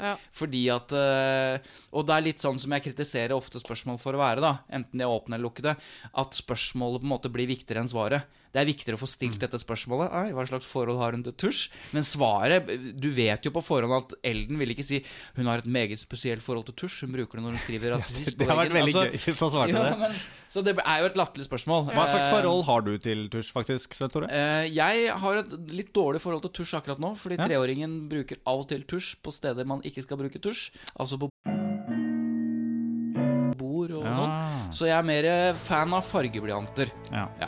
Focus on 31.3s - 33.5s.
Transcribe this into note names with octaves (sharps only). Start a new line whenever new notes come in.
G#2 D#3 F#3 F5
A#2 D#4
A2 C#3 B3 B4 D5 F5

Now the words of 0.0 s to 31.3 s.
Ja. Fordi at øh, Og det er litt sånn som jeg kritiserer ofte spørsmål for å være, da. Enten de er åpne eller lukkede. At spørsmålet på en måte blir viktigere enn svaret. Det er viktigere å få stilt dette spørsmålet. Ei, hva slags forhold har hun til tusj? Men svaret Du vet jo på forhånd at Elden vil ikke si hun har et meget spesielt forhold til tusj. Hun bruker det når hun skriver rasistisk. Det har vært veldig Altså, gøy han svarte jo, det. Men, så det er jo et latterlig spørsmål. Hva slags Eh, forhold har du til tusj, faktisk, Svein Tore? Eh, jeg har et litt dårlig forhold til tusj akkurat nå, fordi Ja. treåringen bruker av og til tusj på steder man ikke skal bruke tusj, altså på